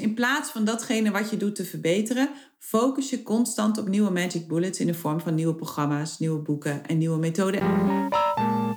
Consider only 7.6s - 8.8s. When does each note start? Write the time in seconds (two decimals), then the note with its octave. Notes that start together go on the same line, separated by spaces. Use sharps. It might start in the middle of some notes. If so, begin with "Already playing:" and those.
7.61 G2 F3 G3 G#3
7.87 C#4 A#5
8.12 D5 A#5 B5 E6
8.37 A#2 G#3 A#3 A5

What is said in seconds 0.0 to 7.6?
in plaats van datgene wat je doet te verbeteren, focus je constant op nieuwe magic bullets in de vorm van nieuwe programma's, nieuwe boeken en nieuwe methoden.